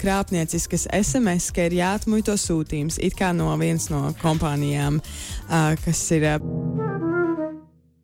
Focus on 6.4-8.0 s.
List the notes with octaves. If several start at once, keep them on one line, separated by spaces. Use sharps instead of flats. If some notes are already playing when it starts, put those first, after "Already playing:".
Already playing: E2 C3 D#3
A4
G4
E4
F4
E4
D#4